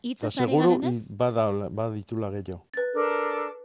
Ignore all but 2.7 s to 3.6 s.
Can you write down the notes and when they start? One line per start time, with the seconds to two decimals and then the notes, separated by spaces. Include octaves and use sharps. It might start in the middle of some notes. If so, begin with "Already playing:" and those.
2.74 B4 A6
2.93 D4 A4 A#4